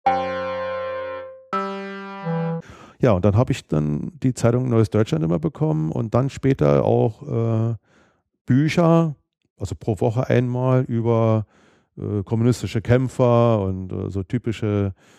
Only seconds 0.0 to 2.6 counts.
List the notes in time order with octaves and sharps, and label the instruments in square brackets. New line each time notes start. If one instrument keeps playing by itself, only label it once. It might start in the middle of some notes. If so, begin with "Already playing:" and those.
[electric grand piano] F#2 [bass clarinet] C5 [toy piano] G5
[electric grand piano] G3 [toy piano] E6
[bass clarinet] E3